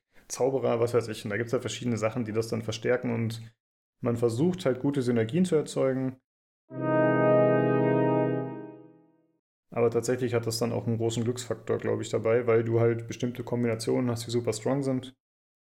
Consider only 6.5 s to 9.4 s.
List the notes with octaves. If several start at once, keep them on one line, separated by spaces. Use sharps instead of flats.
C3 D#3 E3 G#3 D#4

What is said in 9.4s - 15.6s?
Aber tatsächlich hat das dann auch einen großen Glücksfaktor, glaube ich, dabei, weil du halt bestimmte Kombinationen hast, die super strong sind.